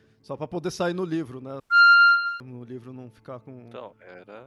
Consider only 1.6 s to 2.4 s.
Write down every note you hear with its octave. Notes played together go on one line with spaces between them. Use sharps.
F6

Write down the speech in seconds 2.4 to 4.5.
No livro não ficar com. Então, era.